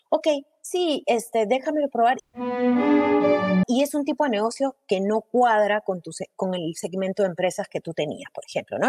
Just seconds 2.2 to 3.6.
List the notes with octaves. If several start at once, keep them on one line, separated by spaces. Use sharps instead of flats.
B3
D4 G#4
F#3 D5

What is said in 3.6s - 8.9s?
Y es un tipo de negocio que no cuadra con, tu, con el segmento de empresas que tú tenías, por ejemplo, ¿no?